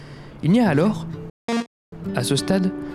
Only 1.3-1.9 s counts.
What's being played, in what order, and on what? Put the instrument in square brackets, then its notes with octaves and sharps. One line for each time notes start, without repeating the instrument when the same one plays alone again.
[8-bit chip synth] A#3